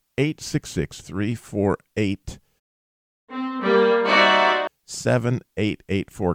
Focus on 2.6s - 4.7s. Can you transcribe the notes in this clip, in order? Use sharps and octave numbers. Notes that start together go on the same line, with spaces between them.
C4
G3 A#3
D#4 F#4 C5 D5 E5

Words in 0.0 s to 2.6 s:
866 348